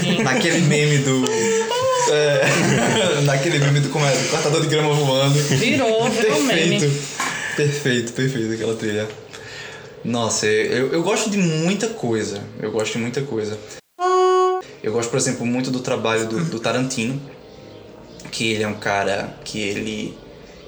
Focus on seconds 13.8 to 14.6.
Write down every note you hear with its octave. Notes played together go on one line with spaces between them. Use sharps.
F#4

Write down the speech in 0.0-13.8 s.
Naquele meme do. É, naquele meme do, como é, do cortador de grama voando. Virou, virou meme. Perfeito. Perfeito, perfeito aquela trilha. Nossa, eu, eu gosto de muita coisa. Eu gosto de muita coisa.